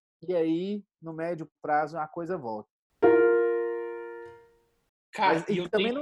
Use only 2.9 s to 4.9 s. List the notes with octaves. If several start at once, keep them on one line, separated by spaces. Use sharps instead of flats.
F4 A#4